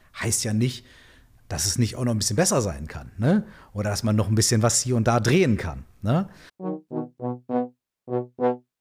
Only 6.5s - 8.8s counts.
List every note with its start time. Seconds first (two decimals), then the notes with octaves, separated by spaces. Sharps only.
6.61 D#3 F#3
6.91 B2 D#3
7.21 B2
7.50 B2
8.09 B2
8.39 B2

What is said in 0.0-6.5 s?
heißt ja nicht, dass es nicht auch noch ein bisschen besser sein kann, ne? Oder dass man noch ein bisschen was hier und da drehen kann, ne?